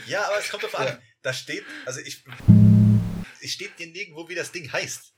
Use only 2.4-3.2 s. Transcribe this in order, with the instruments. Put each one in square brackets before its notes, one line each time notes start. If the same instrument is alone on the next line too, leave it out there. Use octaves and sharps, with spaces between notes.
[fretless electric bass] A2 F3 G#3